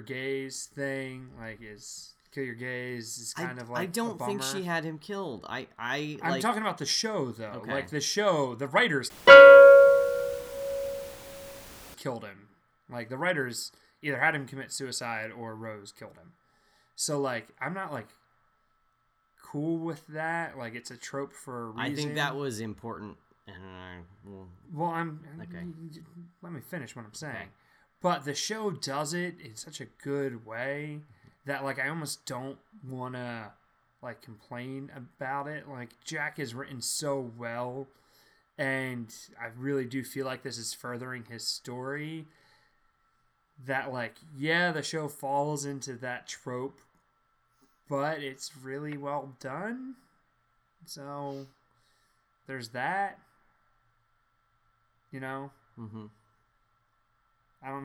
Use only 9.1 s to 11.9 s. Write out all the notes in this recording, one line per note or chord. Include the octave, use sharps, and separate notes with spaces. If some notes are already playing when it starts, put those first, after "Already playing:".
B4 C#5 F6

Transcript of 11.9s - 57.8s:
killed him. Like the writers either had him commit suicide or Rose killed him. So like I'm not like cool with that. Like it's a trope for a reason. I think that was important. Well, Well, I'm Okay. Let me finish what I'm saying. Okay. But the show does it in such a good way that like I almost don't want to like complain about it. Like Jack is written so well and I really do feel like this is furthering his story that like yeah, the show falls into that trope but it's really well done. So there's that. You know, mhm. I don't